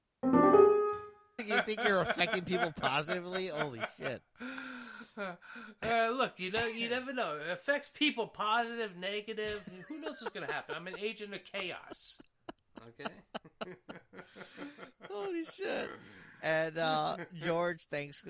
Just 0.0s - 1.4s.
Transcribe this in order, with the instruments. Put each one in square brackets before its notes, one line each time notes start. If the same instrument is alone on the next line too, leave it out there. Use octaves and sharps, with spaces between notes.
[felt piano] C4
D4
G4
G#4